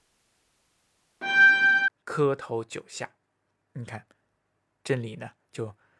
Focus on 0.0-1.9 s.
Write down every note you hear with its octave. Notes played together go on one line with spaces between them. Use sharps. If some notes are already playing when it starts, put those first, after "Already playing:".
G5 G6